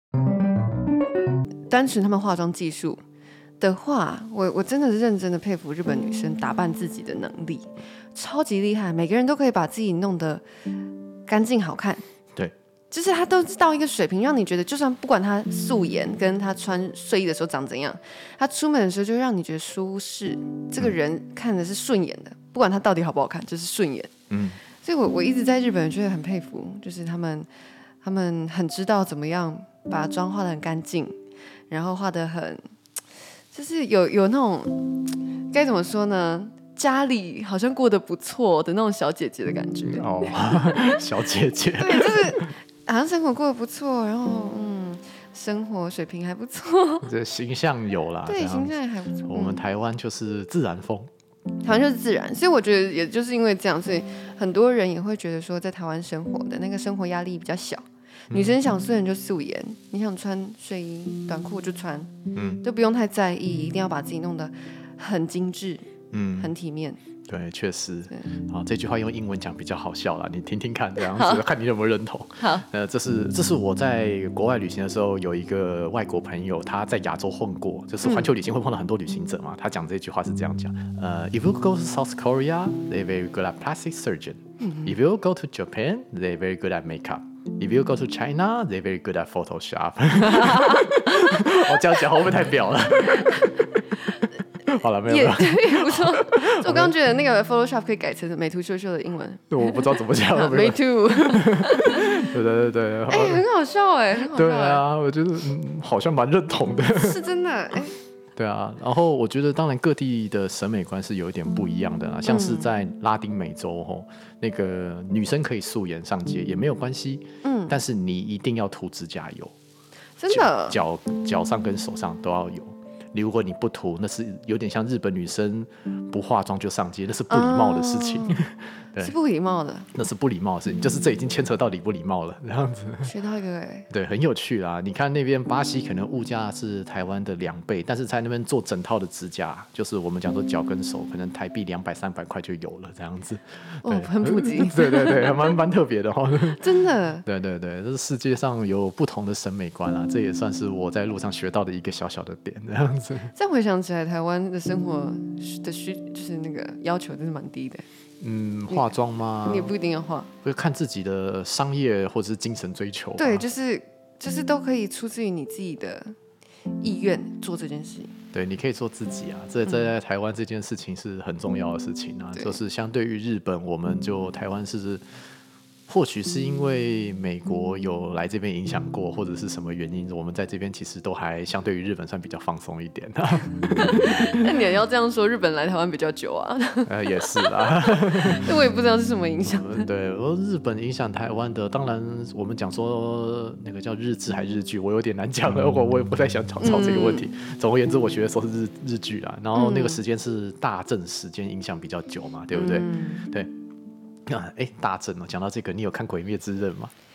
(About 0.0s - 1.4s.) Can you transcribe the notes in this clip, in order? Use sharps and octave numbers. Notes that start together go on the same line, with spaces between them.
C3
G3
G3
A2
B1
D4
C#5
F#4
C3